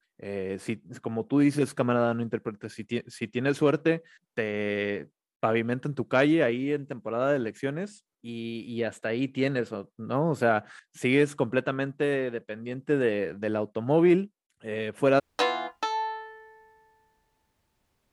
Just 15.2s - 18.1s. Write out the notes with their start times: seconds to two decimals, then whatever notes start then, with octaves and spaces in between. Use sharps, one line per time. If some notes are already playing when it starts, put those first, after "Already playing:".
15.39 E3 B3 F4
15.83 A4